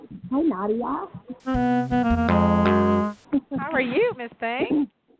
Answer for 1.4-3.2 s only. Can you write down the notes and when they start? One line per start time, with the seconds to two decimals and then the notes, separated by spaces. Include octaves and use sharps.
1.47 C4
1.54 C3 B3
1.91 F#2 B3
2.03 A#3
2.10 E2
2.16 A#3
2.28 F2 G#3
2.65 F#2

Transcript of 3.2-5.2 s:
How are you, Miss Thing?